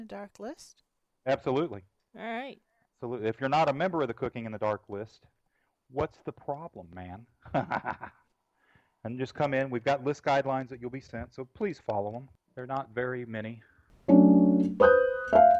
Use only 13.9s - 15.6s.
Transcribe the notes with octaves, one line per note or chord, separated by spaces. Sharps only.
F#3 A3 C#4 D4
B4 C5 D#6 F#6 G6
E5 F5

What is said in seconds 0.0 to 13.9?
the Dark list? Absolutely, All right. absolutely. If you're not a member of the Cooking in the Dark list, what's the problem, man? and just come in. We've got list guidelines that you'll be sent, so please follow them. They're not very many.